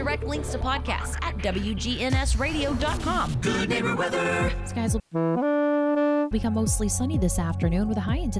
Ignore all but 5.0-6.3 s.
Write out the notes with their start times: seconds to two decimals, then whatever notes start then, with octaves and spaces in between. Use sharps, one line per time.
5.14 E3
5.36 B3
5.42 D4
5.95 D4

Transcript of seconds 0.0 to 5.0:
direct links to podcasts at WGNSradio.com. Good neighbor weather. Skies will